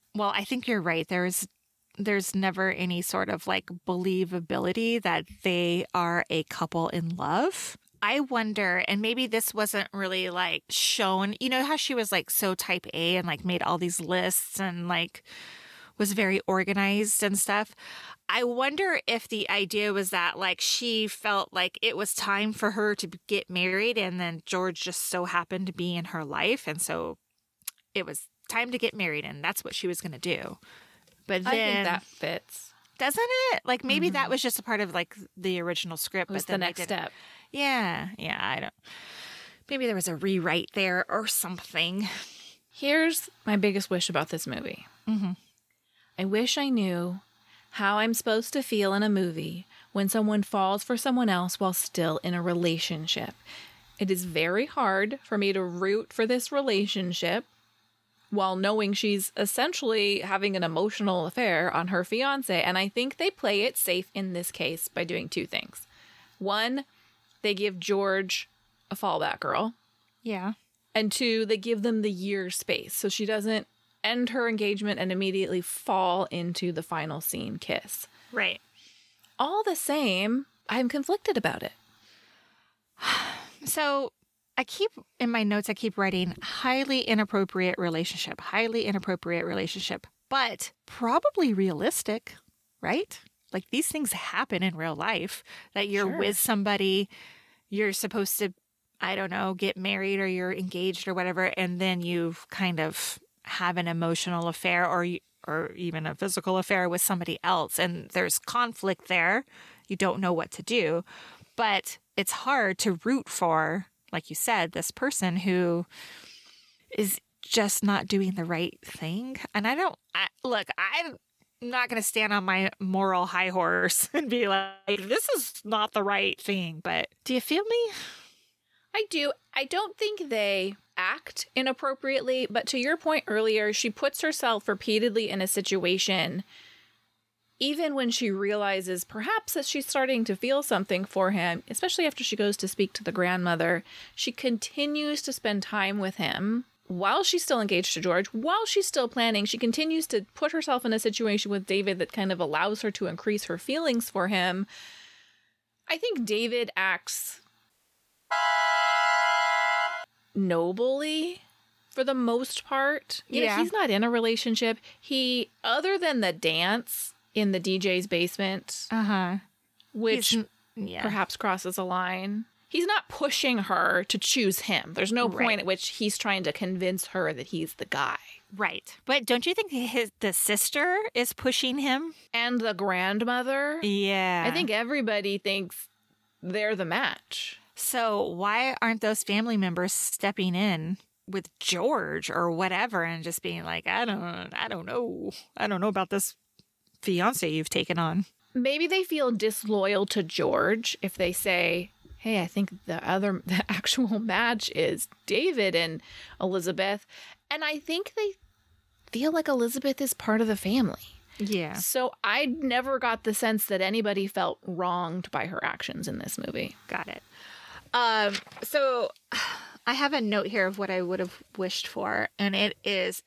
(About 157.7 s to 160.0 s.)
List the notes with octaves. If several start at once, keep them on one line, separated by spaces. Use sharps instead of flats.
E5 F5 G#5 B5 C6 F#6